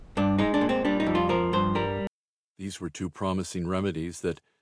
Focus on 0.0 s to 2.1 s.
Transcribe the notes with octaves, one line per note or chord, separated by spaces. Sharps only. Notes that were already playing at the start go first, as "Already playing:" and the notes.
G2 D4
G#3 D#4
D4
A#2
C4
G3 D4
D#4
F2
F4
F3 A#4
G2 C5
G3 A#4